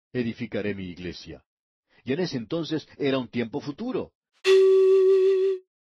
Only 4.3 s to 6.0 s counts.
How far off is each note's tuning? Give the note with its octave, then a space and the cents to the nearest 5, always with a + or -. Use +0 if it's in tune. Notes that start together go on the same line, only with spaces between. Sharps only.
G4 -45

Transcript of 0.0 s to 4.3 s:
edificaré mi iglesia. Y en ese entonces era un tiempo futuro.